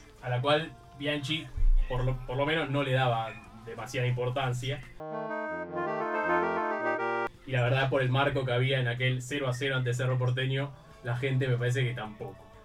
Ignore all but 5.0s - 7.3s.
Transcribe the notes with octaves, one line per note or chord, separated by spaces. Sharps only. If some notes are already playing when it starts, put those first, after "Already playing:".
Already playing: D#3
A3
D#4
F2
D#3
F4
A3 G4
D#4 F4 A4
A4 C5
F2
F4 A4
A3 G4 A#4
D#4 F4 A4
G4
A#2
G4
A#2 G4 A#4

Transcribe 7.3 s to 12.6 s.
Y la verdad, por el marco que había en aquel 0 a 0 ante Cerro Porteño, la gente me parece que tampoco.